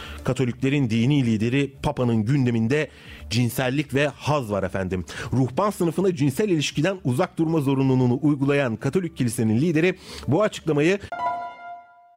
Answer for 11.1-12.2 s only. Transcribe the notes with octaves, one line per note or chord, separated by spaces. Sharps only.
F5
B5
F5